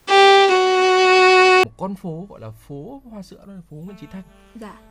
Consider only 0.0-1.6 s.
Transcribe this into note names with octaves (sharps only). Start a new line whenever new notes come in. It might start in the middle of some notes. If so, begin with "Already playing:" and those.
G4
F#4